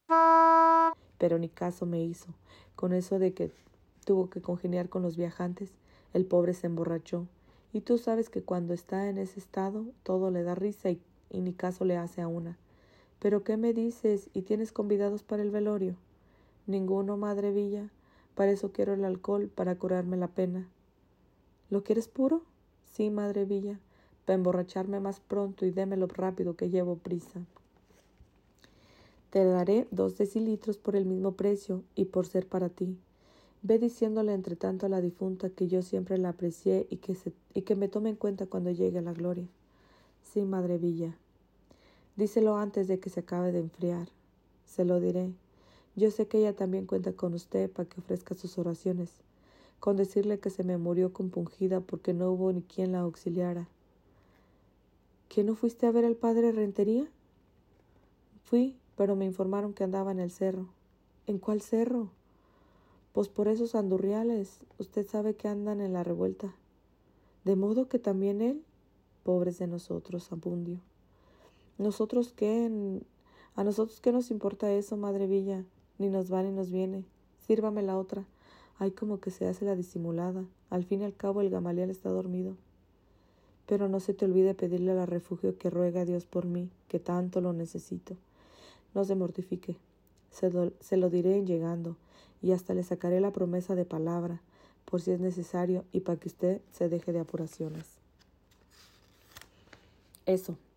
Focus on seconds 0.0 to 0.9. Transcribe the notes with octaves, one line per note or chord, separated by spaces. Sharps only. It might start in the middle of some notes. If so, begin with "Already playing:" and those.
E4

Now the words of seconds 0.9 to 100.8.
pero ni caso me hizo. Con eso de que tuvo que congeniar con los viajantes, el pobre se emborrachó, y tú sabes que cuando está en ese estado todo le da risa y, ni caso le hace a una. Pero ¿qué me dices? ¿Y tienes convidados para el velorio? Ninguno, madre Villa. Para eso quiero el alcohol, para curarme la pena. ¿Lo quieres puro? Sí, madre Villa, para emborracharme más pronto y démelo rápido que llevo prisa. Te daré dos decilitros por el mismo precio y por ser para ti. Ve diciéndole entre tanto a la difunta que yo siempre la aprecié y que, y que me tome en cuenta cuando llegue a la gloria. Sí, Madre Villa. Díselo antes de que se acabe de enfriar. Se lo diré. Yo sé que ella también cuenta con usted para que ofrezca sus oraciones, con decirle que se me murió compungida porque no hubo ni quien la auxiliara. ¿Que no fuiste a ver al padre Rentería? Fui, pero me informaron que andaba en el cerro. ¿En cuál cerro? Pues por esos andurriales, usted sabe que andan en la revuelta. De modo que también él, pobres de nosotros, abundio. Nosotros qué, a nosotros qué nos importa eso, madre Villa, ni nos va ni nos viene. Sírvame la otra. Ay, como que se hace la disimulada. Al fin y al cabo el gamaliel está dormido. Pero no se te olvide pedirle al refugio que ruega a Dios por mí, que tanto lo necesito. No se mortifique. Se, se lo diré en llegando y hasta le sacaré la promesa de palabra, por si es necesario y para que usted se deje de apuraciones. Eso,